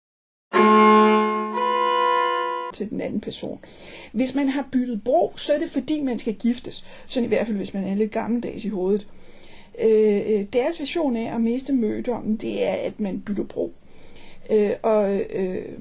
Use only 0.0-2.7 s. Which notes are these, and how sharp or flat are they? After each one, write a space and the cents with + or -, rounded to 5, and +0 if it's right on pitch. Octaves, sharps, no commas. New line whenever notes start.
A3 -45 F4 +35
F4 +10 B4 +0